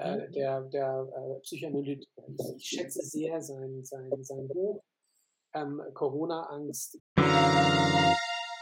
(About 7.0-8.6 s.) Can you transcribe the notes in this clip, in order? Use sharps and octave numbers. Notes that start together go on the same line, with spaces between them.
F#2 D3 E3 F#3 F5 A#5